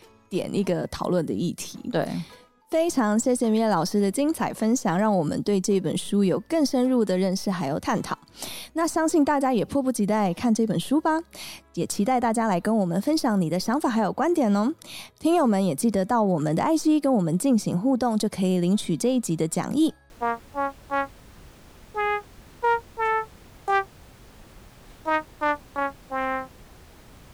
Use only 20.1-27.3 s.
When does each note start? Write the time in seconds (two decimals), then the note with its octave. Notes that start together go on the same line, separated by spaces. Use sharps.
20.22 A#3
20.56 C#4
20.91 C#4
21.95 G#4
22.64 A#4
22.98 A4
23.68 G4
25.06 D#4
25.41 D4
25.76 C#4
26.11 C4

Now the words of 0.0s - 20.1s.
点，一个讨论的议题。对。非常谢谢米娅老师的精彩分享，让我们对这本书有更深入的认识还有探讨。那相信大家也迫不及待看这本书吧，也期待大家来跟我们分享你的想法还有观点哦。听友们也记得到我们的 IG 跟我们进行互动，就可以领取这一集的讲义。